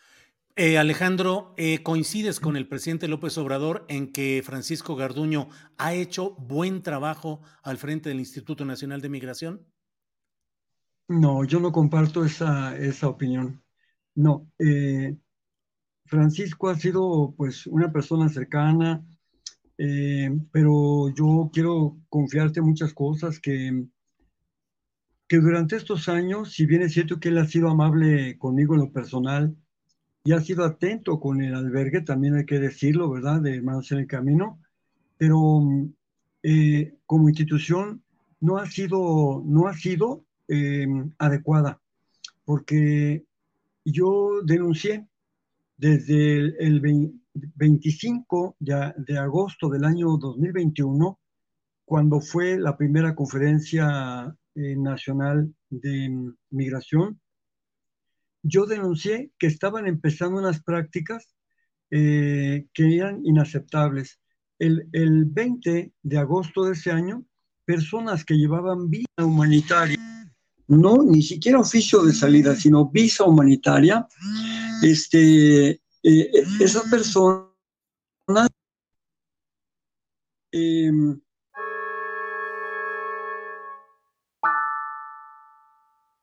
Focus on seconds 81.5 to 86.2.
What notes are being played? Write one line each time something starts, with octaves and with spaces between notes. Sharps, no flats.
G#3 A4 C#5 G#5 A5 C#6
A5 D6 E6 F#6 A6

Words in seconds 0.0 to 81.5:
Eh, Alejandro, eh, ¿coincides con el presidente López Obrador en que Francisco Garduño ha hecho buen trabajo al frente del Instituto Nacional de Migración? No, yo no comparto esa, esa opinión. No, eh, Francisco ha sido pues una persona cercana, pero yo quiero confiarte muchas cosas que, que durante estos años, si bien es cierto que él ha sido amable conmigo en lo personal, y ha sido atento con el albergue, también hay que decirlo, ¿verdad?, de Hermanos en el Camino, pero eh, como institución no ha sido, no ha sido em, adecuada, porque yo denuncié desde el, 25 de, de, agosto del año 2021, cuando fue la primera conferencia eh, nacional de migración, yo denuncié que estaban empezando unas prácticas eh, que eran inaceptables. El, 20 de agosto de ese año, personas que llevaban visa humanitaria, no ni siquiera oficio de salida, sino visa humanitaria, este, eh, esas personas em,